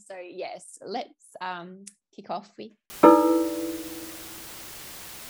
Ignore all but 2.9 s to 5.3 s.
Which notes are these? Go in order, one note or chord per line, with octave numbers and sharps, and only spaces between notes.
D#4 E4 A4 B4 D5 E6